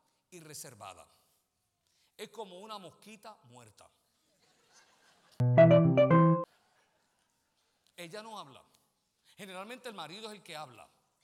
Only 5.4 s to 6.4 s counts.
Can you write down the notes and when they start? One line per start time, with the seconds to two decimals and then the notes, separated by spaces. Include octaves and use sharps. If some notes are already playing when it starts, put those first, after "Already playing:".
Already playing: B2
5.57 E3 E5
5.71 D5
5.84 C3
5.97 D5
6.10 E3 C5